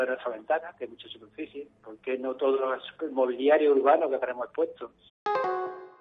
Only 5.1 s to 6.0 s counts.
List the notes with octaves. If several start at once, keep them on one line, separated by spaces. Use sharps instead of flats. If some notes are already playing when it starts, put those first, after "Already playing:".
G#4
C5
F#4